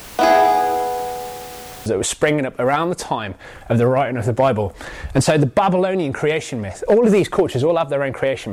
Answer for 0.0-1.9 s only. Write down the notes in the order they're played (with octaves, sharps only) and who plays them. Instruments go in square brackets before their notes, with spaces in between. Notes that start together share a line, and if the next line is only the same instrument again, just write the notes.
[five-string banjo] B3 E4 G#4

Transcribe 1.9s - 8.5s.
that were springing up around the time of the writing of the Bible. And so the Babylonian creation myth, all of these cultures all have their own creation